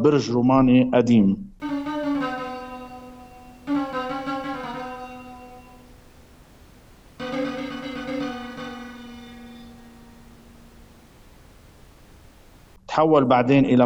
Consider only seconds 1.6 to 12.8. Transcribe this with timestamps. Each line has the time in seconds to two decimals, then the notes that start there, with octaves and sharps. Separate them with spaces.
1.62 D4
1.69 C#4
1.86 D4
2.03 C#4
2.15 C4
2.20 B3
2.38 B3
3.67 C#4
3.75 C4
3.92 B3
4.09 C4
4.26 C4
4.44 C4
4.54 B3
4.63 A#3
4.74 B3
7.20 A#3
7.32 B3
7.44 A#3
7.57 B3
7.70 A#3
7.82 B3
7.95 A#3
8.07 B3
8.20 A#3
8.57 A#3